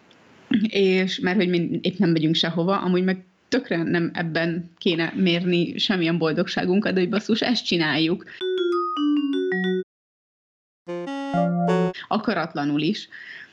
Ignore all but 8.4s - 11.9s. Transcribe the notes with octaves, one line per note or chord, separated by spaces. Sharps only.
F#4
F4
D#6
D4
C#4
F#4
F#3
F#4
F3
C#4
F3 D5 F5
F#3 A4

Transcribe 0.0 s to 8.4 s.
és mert hogy mi épp nem megyünk sehova, amúgy meg tökre nem ebben kéne mérni semmilyen boldogságunkat, de hogy basszus, ezt csináljuk,